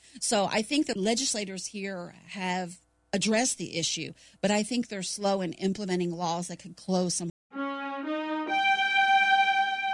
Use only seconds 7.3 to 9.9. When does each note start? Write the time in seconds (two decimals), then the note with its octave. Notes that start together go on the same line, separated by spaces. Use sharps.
7.55 C#4
8.05 D#4
8.50 G5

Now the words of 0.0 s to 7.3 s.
So I think that legislators here have addressed the issue, but I think they're slow in implementing laws that could close some